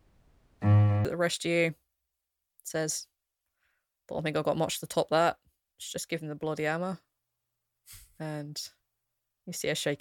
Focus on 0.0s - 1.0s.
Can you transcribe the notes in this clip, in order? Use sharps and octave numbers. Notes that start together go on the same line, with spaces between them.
G#2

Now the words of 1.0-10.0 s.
at the rest of you, says, Don't think I've got much to top that. Let's just give him the bloody hammer. And you see her shake